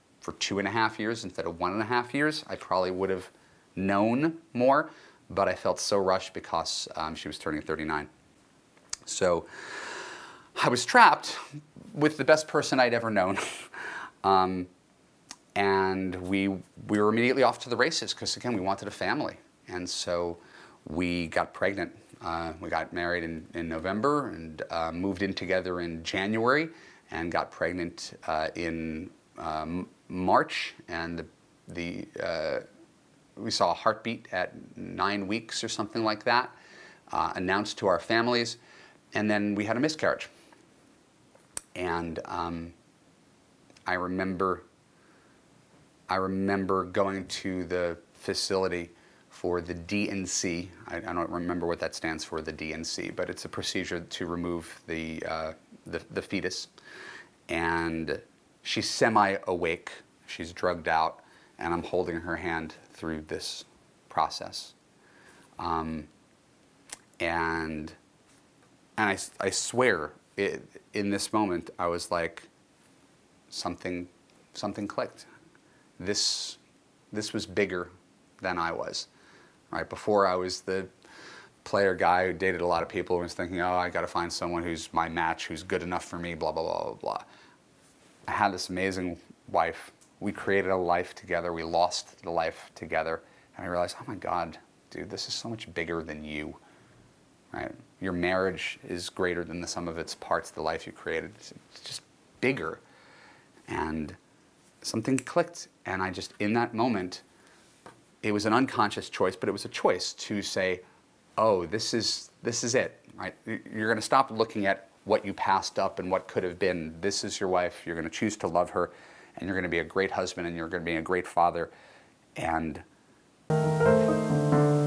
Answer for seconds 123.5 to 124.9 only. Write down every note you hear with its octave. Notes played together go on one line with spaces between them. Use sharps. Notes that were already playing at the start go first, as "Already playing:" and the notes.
Already playing: D#3 A3 D#4 A#4
D#3
A#4
A3 C5
D#4
D3
D3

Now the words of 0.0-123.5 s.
for two and a half years instead of one and a half years, I probably would have known more, but I felt so rushed because um, she was turning 39. So I was trapped with the best person I'd ever known. um, and we, we were immediately off to the races because, again, we wanted a family. And so we got pregnant. Uh, we got married in, in November and uh, moved in together in January and got pregnant uh, in um, March, and the, the uh, we saw a heartbeat at nine weeks or something like that, uh, announced to our families, and then we had a miscarriage. And um, I remember, I remember going to the facility for the D&C. I, I, don't remember what that stands for, the D&C, but it's a procedure to remove the, uh, the, the fetus and she's semi awake. She's drugged out, and I'm holding her hand through this process. Um, and and I, I swear, it, in this moment, I was like, something, something clicked. This, this was bigger than I was. Right before, I was the player guy who dated a lot of people and was thinking, oh, I got to find someone who's my match, who's good enough for me, blah, blah, blah, blah, blah. I had this amazing wife. We created a life together. We lost the life together. And I realized, oh my God, dude, this is so much bigger than you. Right? Your marriage is greater than the sum of its parts, the life you created. It's just bigger. And something clicked. And I just, in that moment, it was an unconscious choice, but it was a choice to say, oh, this is, this is it. Right? You're going to stop looking at what you passed up and what could have been. This is your wife. You're going to choose to love her, and you're going to be a great husband, and you're going to be a great father. And